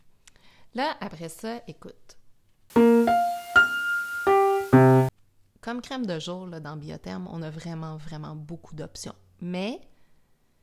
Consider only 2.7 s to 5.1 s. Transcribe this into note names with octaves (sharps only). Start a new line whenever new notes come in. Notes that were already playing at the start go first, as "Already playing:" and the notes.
A#3
F5
F6
G4
C3